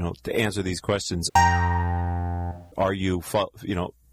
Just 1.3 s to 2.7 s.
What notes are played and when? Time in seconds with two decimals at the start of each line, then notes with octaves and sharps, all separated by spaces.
1.35 F2 G5 A#5